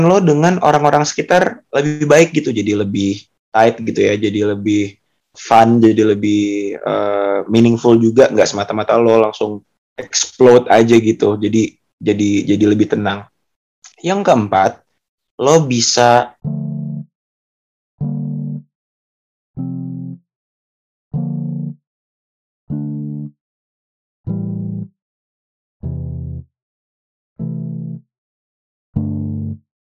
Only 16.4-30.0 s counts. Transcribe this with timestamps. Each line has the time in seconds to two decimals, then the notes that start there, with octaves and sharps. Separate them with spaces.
16.44 D3 F3 A3
18.01 D3 G3 A#3
19.57 C3 F3 C4
21.14 D3 F3 A#3
22.70 D3 A3 D4
24.27 A2 E3 G3
25.83 E2 C3 E3
27.39 C3 E3 A3
28.96 G2 D3 A3 D4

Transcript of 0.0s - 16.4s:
lo dengan orang-orang sekitar lebih baik gitu jadi lebih tight gitu ya jadi lebih fun jadi lebih uh, meaningful juga. Nggak semata-mata lo langsung explode aja gitu jadi jadi jadi lebih tenang. Yang keempat lo bisa